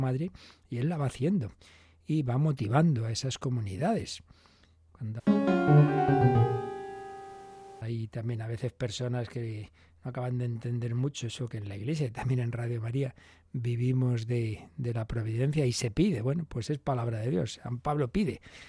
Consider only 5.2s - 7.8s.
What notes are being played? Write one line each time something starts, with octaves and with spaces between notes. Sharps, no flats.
G#3 C#4
F#3 F4
D3 F#4
F4
G4
F#4
C#3 G4
B2 G4
A#2 G#4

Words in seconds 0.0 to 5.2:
Madre, y él la va haciendo y va motivando a esas comunidades. Cuando